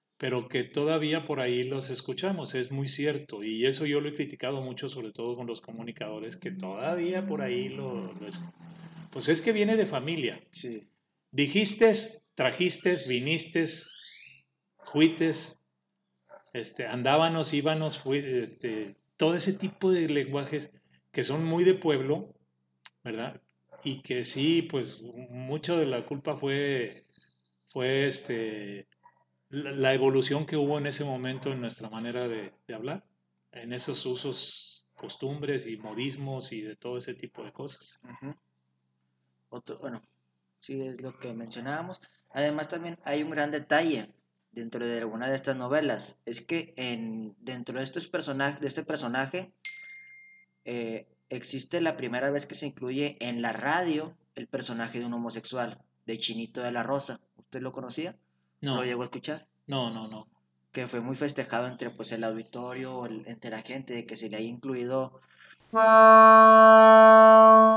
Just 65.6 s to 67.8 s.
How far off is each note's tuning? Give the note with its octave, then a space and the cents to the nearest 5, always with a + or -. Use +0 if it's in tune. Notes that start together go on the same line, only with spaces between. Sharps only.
A3 +10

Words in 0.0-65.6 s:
pero que todavía por ahí los escuchamos, es muy cierto. Y eso yo lo he criticado mucho, sobre todo con los comunicadores, que todavía por ahí lo... lo es- pues es que viene de familia. sí. Dijiste, trajiste, viniste, fuites, este, andábanos, íbamos, fui- este, todo ese tipo de lenguajes que son muy de pueblo, ¿verdad? Y que sí, pues mucho de la culpa fue, fue este, la, evolución que hubo en ese momento en nuestra manera de, hablar, en esos usos, costumbres y modismos y de todo ese tipo de cosas. Bueno, sí es lo que mencionábamos. Además también hay un gran detalle dentro de alguna de estas novelas. Es que en, dentro de, estos personajes, de este personaje eh, existe la primera vez que se incluye en la radio el personaje de un homosexual, de Chinito de la Rosa. ¿Usted lo conocía? No, ¿Lo llegó a escuchar? no, no, no. Que fue muy festejado entre pues, el auditorio, el- entre la gente, de que se le haya incluido.